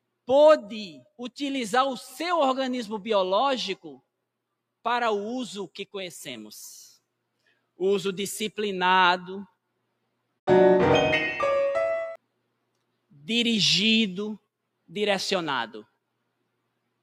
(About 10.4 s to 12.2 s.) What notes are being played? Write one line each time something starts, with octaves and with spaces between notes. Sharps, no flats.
F3 F#3 D4 D#4 F#4 D5
F#1 C2 D#3 B3 D4 A#4
D#4 F#5 D#7 G7
A#6 C7 C#7 D#7 E7 F#7
C#5 D6
E5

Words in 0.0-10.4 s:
pôde utilizar o seu organismo biológico para o uso que conhecemos. Uso disciplinado,